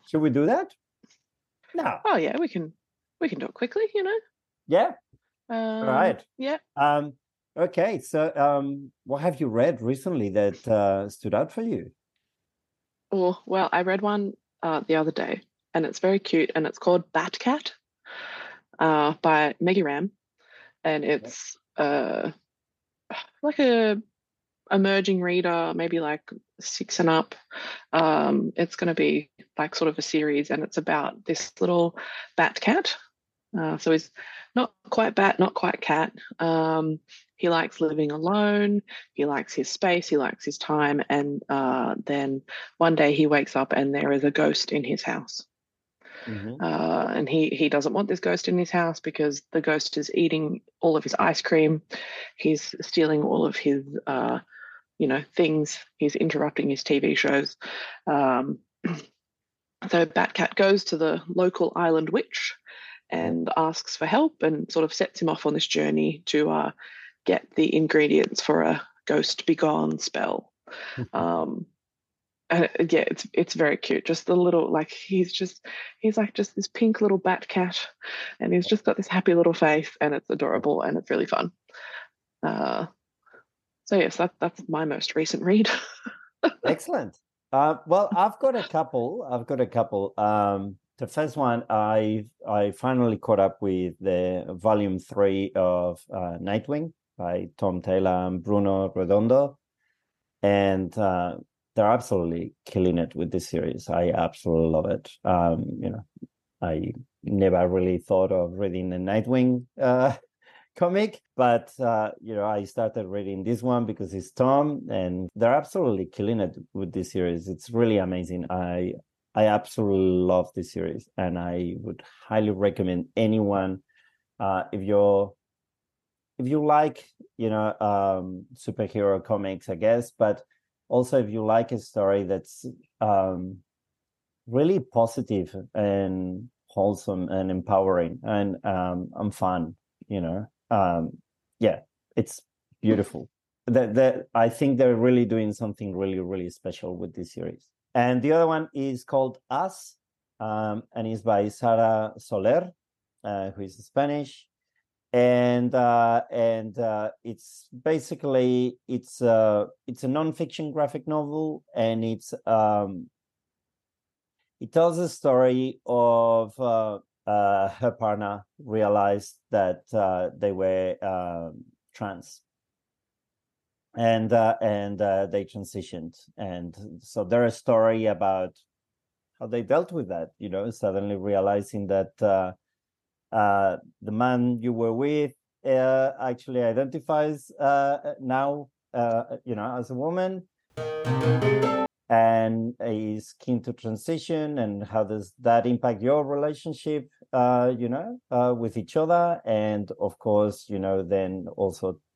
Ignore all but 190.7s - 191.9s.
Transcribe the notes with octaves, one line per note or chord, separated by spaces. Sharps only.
D#3
C3 D#3
B2 D#3
C3 G#3 A3
G3 C4 A4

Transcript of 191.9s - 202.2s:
and is keen to transition and how does that impact your relationship uh, you know uh, with each other and of course you know then also